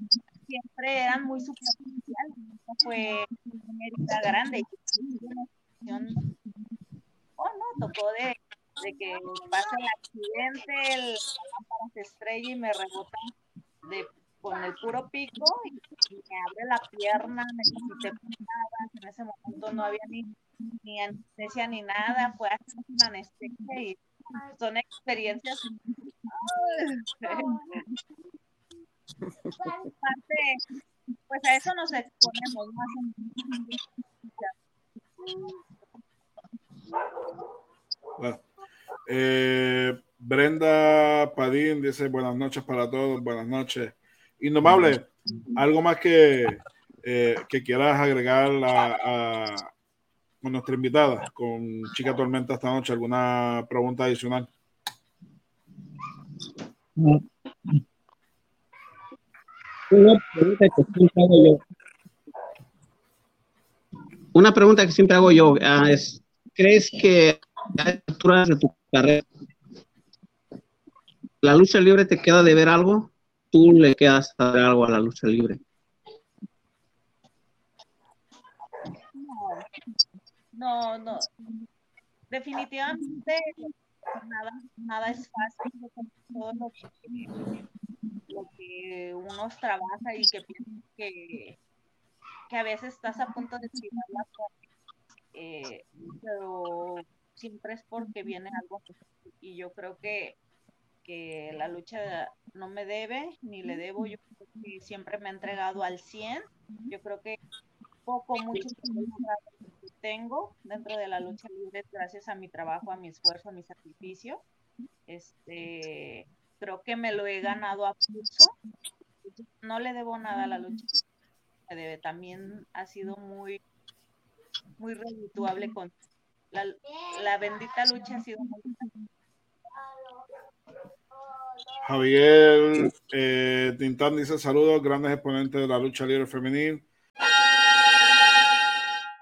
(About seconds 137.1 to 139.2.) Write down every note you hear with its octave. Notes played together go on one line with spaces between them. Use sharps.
G#5 F6 G6 A#6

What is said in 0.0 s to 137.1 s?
siempre eran muy superficiales, fue una grande. Oh, no, tocó de, de que pase el accidente, el lámpara se estrella y me rebota de con el puro pico y, me abre la pierna, me quité nada, en ese momento no había ni, ni anestesia ni nada, fue así una anestesia y son experiencias. pues a eso nos exponemos más. Bueno, eh, Brenda Padín dice buenas noches para todos, buenas noches. Indomable, algo más que, eh, que quieras agregar a, con nuestra invitada, con Chica Tormenta esta noche, alguna pregunta adicional. Una pregunta que siempre hago yo. Una pregunta que siempre hago yo ah, es, ¿crees que a alturas de tu carrera la lucha libre te queda de ver algo? ¿Tú le quedas a ver algo a la lucha libre? No, no. Definitivamente nada, nada es fácil. Todo lo que, lo que uno trabaja y que piensa que, que a veces estás a punto de tirar la eh, pero siempre es porque viene algo y yo creo que, que la lucha no me debe ni le debo, yo creo que siempre me ha entregado al 100, yo creo que poco, mucho tengo dentro de la lucha libre gracias a mi trabajo, a mi esfuerzo, a mi sacrificio. Este, creo que me lo he ganado a pulso. No le debo nada a la lucha. Debe. También ha sido muy, muy redituable con la, la bendita lucha ha sido Javier eh, Tintán dice saludos, grandes exponentes de la lucha libre femenil.